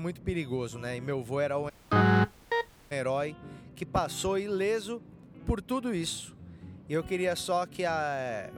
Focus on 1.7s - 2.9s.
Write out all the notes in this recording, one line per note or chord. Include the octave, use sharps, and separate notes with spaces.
G#2 F#3 D#4
A#4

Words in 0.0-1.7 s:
muito perigoso, né? E meu avô era um